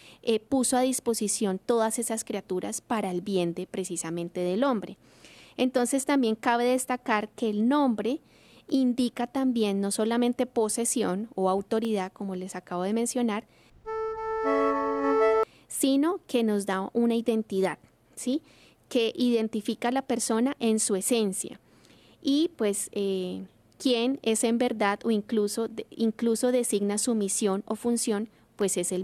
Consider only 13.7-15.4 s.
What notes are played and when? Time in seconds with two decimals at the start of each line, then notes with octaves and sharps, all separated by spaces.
13.87 A4
14.16 A4
14.45 C#4 E5
14.74 A4
15.03 A4
15.21 E5